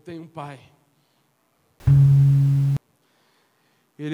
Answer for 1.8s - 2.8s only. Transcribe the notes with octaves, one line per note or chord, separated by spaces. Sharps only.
C#3